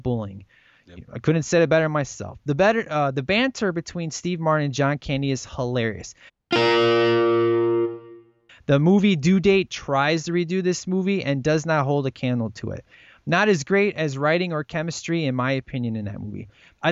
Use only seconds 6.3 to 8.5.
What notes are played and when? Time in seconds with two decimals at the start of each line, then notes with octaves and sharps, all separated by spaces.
6.52 F4 A#4